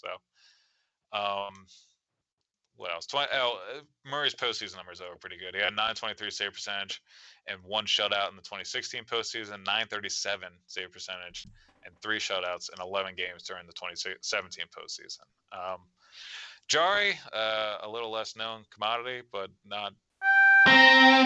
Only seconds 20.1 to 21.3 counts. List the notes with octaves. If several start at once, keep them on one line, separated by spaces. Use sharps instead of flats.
G5
C4 A#5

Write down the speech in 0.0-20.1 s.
So, um, what else? 20, oh, uh, Murray's postseason numbers though, were pretty good. He had 923 save percentage and one shutout in the 2016 postseason, 937 save percentage, and three shutouts in 11 games during the 2017 postseason. Um, Jarry, uh, a little less known commodity, but not